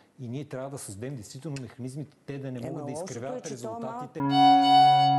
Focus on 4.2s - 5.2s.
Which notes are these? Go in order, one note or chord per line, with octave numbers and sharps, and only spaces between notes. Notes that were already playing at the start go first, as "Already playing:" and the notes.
Already playing: C#3
F#5
F#5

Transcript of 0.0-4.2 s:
и ние трябва да създадем действително механизмите, те да не могат да изкривяват е, резултатите